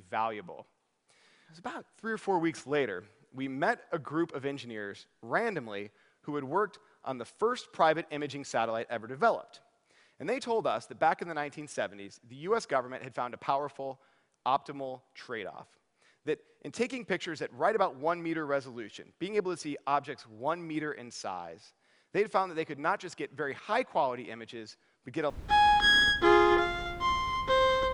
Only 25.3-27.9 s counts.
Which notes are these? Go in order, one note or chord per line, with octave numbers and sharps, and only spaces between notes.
G#5
G#6
F4 G#4
F5
C6
C5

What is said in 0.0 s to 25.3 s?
valuable. It was about three or four weeks later, we met a group of engineers randomly who had worked on the first private imaging satellite ever developed. And they told us that back in the 1970s, the US government had found a powerful optimal trade off. That in taking pictures at right about one meter resolution, being able to see objects one meter in size, they'd found that they could not just get very high quality images, but get a